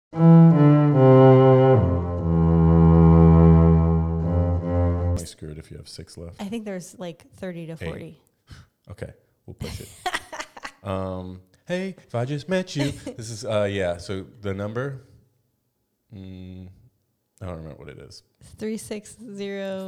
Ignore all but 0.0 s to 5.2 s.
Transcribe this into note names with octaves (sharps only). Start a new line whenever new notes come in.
E3
D3
C3
F2
E2
F2
F2